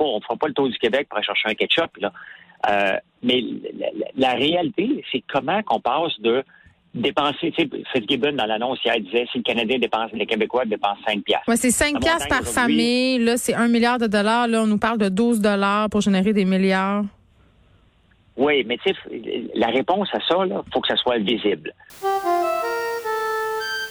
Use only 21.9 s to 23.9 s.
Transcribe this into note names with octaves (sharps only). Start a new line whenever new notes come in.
G4
F4
E5
A#4
A4
G6